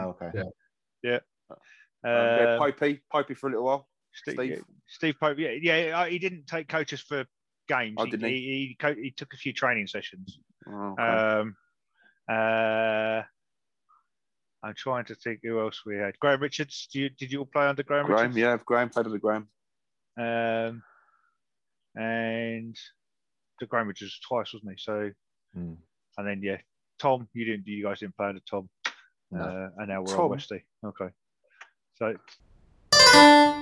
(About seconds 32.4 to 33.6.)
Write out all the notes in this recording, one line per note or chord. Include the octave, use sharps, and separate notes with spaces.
D5
C5
B4
D4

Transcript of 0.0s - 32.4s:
Oh, okay. Yeah. Um, we had Uh, Popey, Popey for a little while. Steve, Steve. Steve Pope. Yeah, yeah. uh, He didn't take coaches for games. Oh, he, didn't he? he, he, co- he took a few training sessions. Oh, okay. Um, uh, I'm trying to think who else we had. Graham Richards. Did you, did you all play under Graham, Graham, Richards? yeah, Graham played under Graham. Um, and the Graham Richards twice, wasn't he? So, Hmm. and then yeah, Tom. You didn't. You guys didn't play under Tom. No. Uh, and now we're Tom? on Westy. Okay. So,